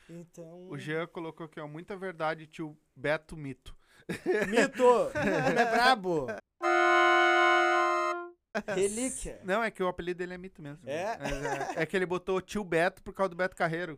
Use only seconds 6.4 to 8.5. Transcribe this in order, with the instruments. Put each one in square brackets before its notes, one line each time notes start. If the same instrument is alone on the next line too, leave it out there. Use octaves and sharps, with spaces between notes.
[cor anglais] F4 [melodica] D#5 C6 E6 [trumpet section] F#5